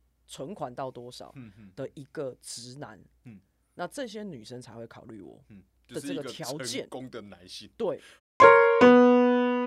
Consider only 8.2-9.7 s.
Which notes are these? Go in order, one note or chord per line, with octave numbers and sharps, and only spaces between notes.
A#4 C#5 C6
B3